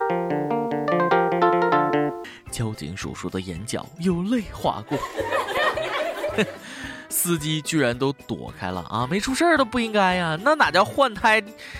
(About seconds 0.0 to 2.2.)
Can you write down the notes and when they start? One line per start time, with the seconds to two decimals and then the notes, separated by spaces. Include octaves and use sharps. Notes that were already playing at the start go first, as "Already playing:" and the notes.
Already playing: G4 A#4
0.10 F3
0.30 D3
0.51 A#3
0.71 D3
0.88 F3 D5
1.00 C5
1.11 F3 G4 A#4
1.32 F3
1.42 F4 A4
1.53 F3
1.62 A#4
1.72 D3 F4 A4
1.93 D3